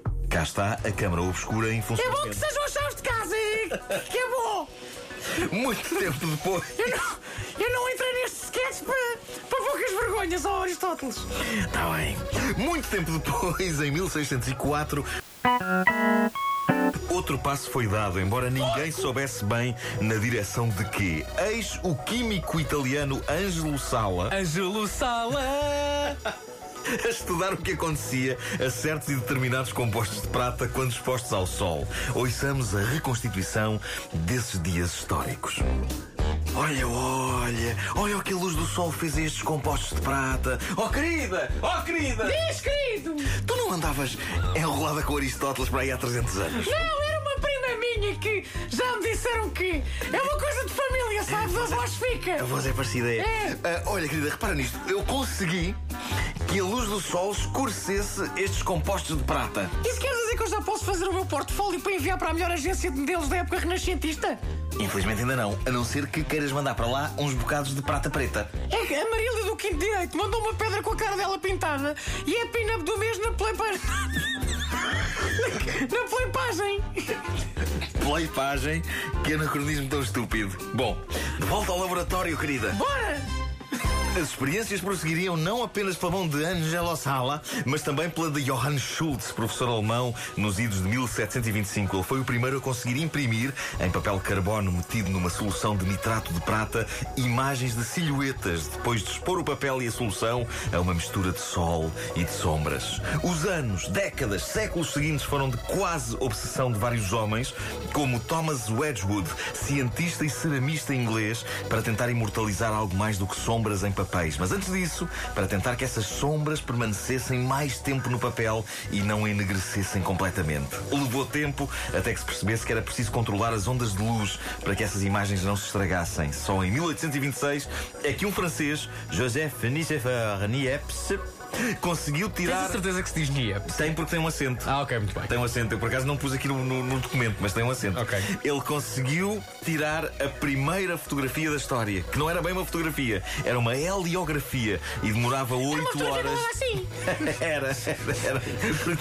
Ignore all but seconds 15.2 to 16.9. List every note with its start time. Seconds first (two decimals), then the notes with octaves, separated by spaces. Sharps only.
15.45 B3 B5
15.60 F#3 F6
15.87 G#3 A#3 E5 B5
16.35 C#6
16.69 F#3 C4 D4 A4 A5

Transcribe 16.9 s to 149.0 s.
outro passo foi dado, embora ninguém soubesse bem na direção de quê. Eis o químico italiano Angelo Sala Ângelo Sala! a estudar o que acontecia a certos e determinados compostos de prata quando expostos ao sol. Ouçamos a reconstituição desses dias históricos. Olha, olha, olha o que a luz do sol fez a estes compostos de prata. Oh, querida! Oh, querida! Diz, querido! Tu não andavas enrolada com Aristóteles para aí há 300 anos? Não, era uma prima minha que já me disseram que é uma coisa de família, sabes? A voz fica. A voz é parecida, é. É. Ah, olha, querida, repara nisto. Eu consegui que a luz do sol escurecesse estes compostos de prata. Isso quer dizer que eu já posso fazer o meu portfólio para enviar para a melhor agência de modelos da época renascentista? Infelizmente ainda não, a não ser que queiras mandar para lá uns bocados de prata preta. É que a Marília do Quinto Direito mandou uma pedra com a cara dela pintada e é pin-up do mês na play... na, na playpagem. Playpagem, que anacronismo tão estúpido. Bom, de volta ao laboratório, querida. Bora! As experiências prosseguiriam não apenas pela mão de Angelo Sala, mas também pela de Johann Schultz, professor alemão, nos idos de 1725. Ele foi o primeiro a conseguir imprimir, em papel carbono metido numa solução de nitrato de prata, imagens de silhuetas, depois de expor o papel e a solução a uma mistura de sol e de sombras. Os anos, décadas, séculos seguintes foram de quase obsessão de vários homens, como Thomas Wedgwood, cientista e ceramista inglês, para tentar imortalizar algo mais do que sombras em papéis. Mas antes disso, para tentar que essas sombras permanecessem mais tempo no papel e não enegrecessem completamente. Levou tempo até que se percebesse que era preciso controlar as ondas de luz para que essas imagens não se estragassem. Só em 1826 é que um francês, Joseph Nicéphore Niepce, conseguiu Tens tirar. a certeza que se diz Nia? Tem porque tem um acento. Ah, ok, muito bem. Tem um acento. Eu por acaso não pus aqui no, no- no documento, mas tem um acento. Ok. Ele conseguiu tirar a primeira fotografia da história, que não era bem uma fotografia, era uma heliografia e demorava 8 fotografia horas. assim. era, era, era.